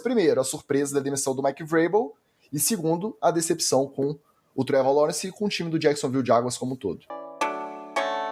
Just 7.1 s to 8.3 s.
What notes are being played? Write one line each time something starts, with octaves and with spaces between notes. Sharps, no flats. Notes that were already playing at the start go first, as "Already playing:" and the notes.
Already playing: E3 C#4 D5
F#3 A3 D4
D3 A3 C#4 C#5